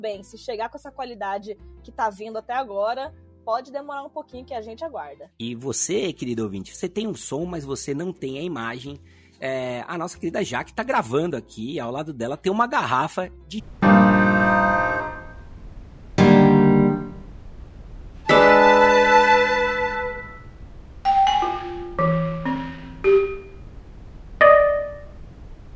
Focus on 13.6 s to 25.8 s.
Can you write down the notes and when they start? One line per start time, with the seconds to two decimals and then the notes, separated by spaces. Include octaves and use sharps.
13.82 G2 A#2 F3 G3 D#4 C5
16.18 D3 D#3 G3 A#3
18.29 G#3 D4 B4 A5 E6 B6
21.05 G5
21.27 G#5
21.42 F4
21.99 E3
22.46 C4
23.04 G4
24.41 D5 D#5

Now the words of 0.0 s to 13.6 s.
bem. Se chegar com essa qualidade que tá vindo até agora, pode demorar um pouquinho que a gente aguarda. E você, querido ouvinte, você tem um som, mas você não tem a imagem. É, a nossa querida Jaque tá gravando aqui, ao lado dela tem uma garrafa de